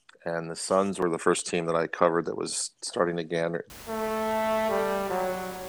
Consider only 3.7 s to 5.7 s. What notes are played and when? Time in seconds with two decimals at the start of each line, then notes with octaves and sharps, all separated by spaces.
3.88 A3
4.69 G3
5.10 F#3